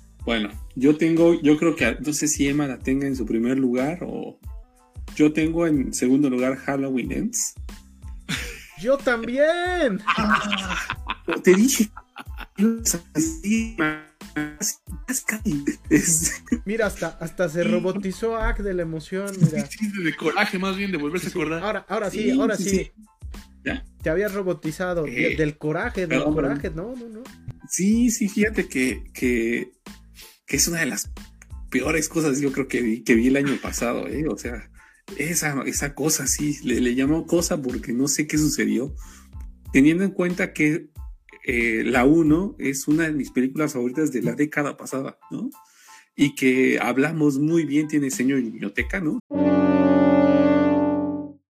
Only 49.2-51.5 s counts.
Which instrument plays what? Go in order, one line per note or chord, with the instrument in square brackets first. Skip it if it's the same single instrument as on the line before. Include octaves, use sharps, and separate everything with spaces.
[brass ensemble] F#2 C#3 C#4 D4